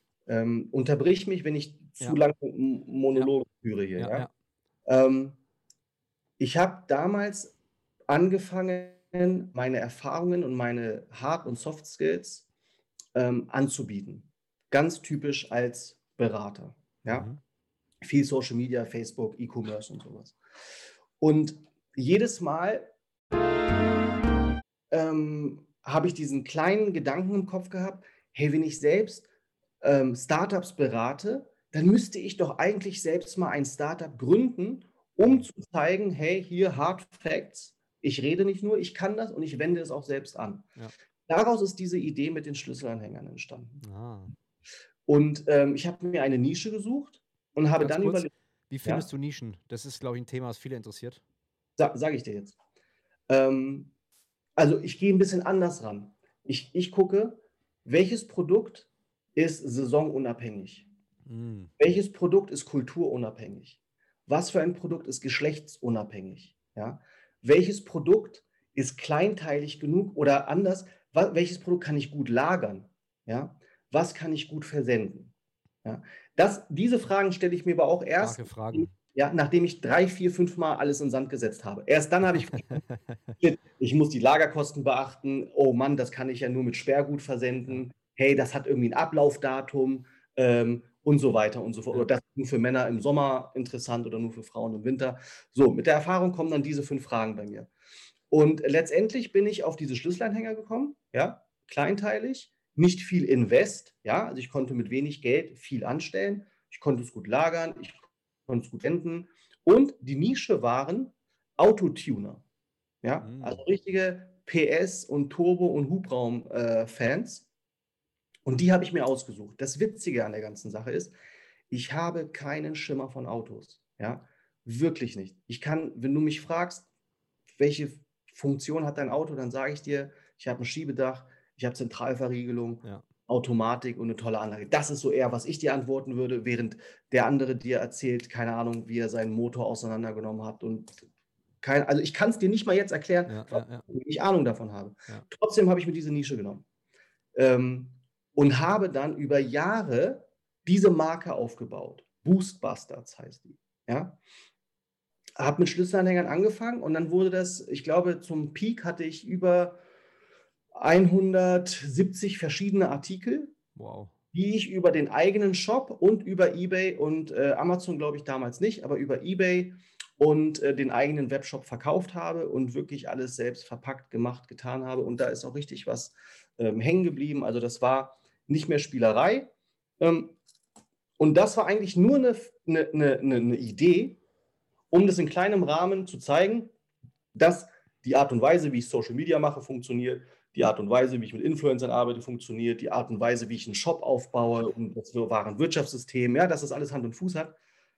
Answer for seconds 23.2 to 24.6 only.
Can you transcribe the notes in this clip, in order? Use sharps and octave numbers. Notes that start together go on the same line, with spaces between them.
C2 A3 D#4 F4 G#4 F5
F#2 B3
C2 G#2 A#3 C#4 G5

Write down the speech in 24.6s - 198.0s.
ähm, habe ich diesen kleinen Gedanken im Kopf gehabt, hey, wenn ich selbst ähm, Startups berate, dann müsste ich doch eigentlich selbst mal ein Startup gründen um zu zeigen, hey, hier Hard Facts, ich rede nicht nur, ich kann das und ich wende es auch selbst an. Ja. Daraus ist diese Idee mit den Schlüsselanhängern entstanden. Ah. Und ähm, ich habe mir eine Nische gesucht und habe Ganz dann überlegt. Wie findest ja? du Nischen? Das ist, glaube ich, ein Thema, was viele interessiert. Sa Sage ich dir jetzt. Ähm, also ich gehe ein bisschen anders ran. Ich, ich gucke, welches Produkt ist saisonunabhängig? Mm. Welches Produkt ist kulturunabhängig? Was für ein Produkt ist geschlechtsunabhängig? Ja? Welches Produkt ist kleinteilig genug oder anders, welches Produkt kann ich gut lagern? Ja? Was kann ich gut versenden? Ja. Das, diese Fragen stelle ich mir aber auch erst. Ja, nachdem ich drei, vier, fünf Mal alles in Sand gesetzt habe. Erst dann habe ich, ich muss die Lagerkosten beachten. Oh Mann, das kann ich ja nur mit Sperrgut versenden. Hey, das hat irgendwie ein Ablaufdatum ähm, und so weiter und so fort. Oder das ist nur für Männer im Sommer interessant oder nur für Frauen im Winter. So, mit der Erfahrung kommen dann diese fünf Fragen bei mir. Und letztendlich bin ich auf diese Schlüsselanhänger gekommen, ja, kleinteilig, nicht viel invest, ja, also ich konnte mit wenig Geld viel anstellen, ich konnte es gut lagern, ich konnte es gut enden. Und die Nische waren Autotuner, ja, mhm. also richtige PS und Turbo- und Hubraum-Fans. Äh, und die habe ich mir ausgesucht. Das Witzige an der ganzen Sache ist, ich habe keinen Schimmer von Autos, ja, wirklich nicht. Ich kann, wenn du mich fragst, welche Funktion hat dein Auto, dann sage ich dir, ich habe ein Schiebedach, ich habe Zentralverriegelung, ja. Automatik und eine tolle Anlage. Das ist so eher, was ich dir antworten würde, während der andere dir erzählt, keine Ahnung, wie er seinen Motor auseinandergenommen hat und kein, also ich kann es dir nicht mal jetzt erklären, ja, ja, weil ich Ahnung davon habe. Trotzdem habe ich mir diese Nische genommen ähm, und habe dann über Jahre diese Marke aufgebaut. Boostbusters heißt die. Ja, habe mit Schlüsselanhängern angefangen und dann wurde das, ich glaube, zum Peak hatte ich über 170 verschiedene Artikel, wow. die ich über den eigenen Shop und über eBay und äh, Amazon, glaube ich, damals nicht, aber über eBay und äh, den eigenen Webshop verkauft habe und wirklich alles selbst verpackt, gemacht, getan habe. Und da ist auch richtig was ähm, hängen geblieben. Also das war nicht mehr Spielerei. Ähm, und das war eigentlich nur eine, eine, eine, eine Idee, um das in kleinem Rahmen zu zeigen, dass die Art und Weise, wie ich Social Media mache, funktioniert, die Art und Weise, wie ich mit Influencern arbeite, funktioniert, die Art und Weise, wie ich einen Shop aufbaue und das Wirtschaftssystem, ja, dass das alles Hand und Fuß hat,